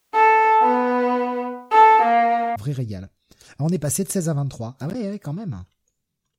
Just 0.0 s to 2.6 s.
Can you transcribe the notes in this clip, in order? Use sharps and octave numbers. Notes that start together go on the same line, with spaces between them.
A4
B3
A4
A#3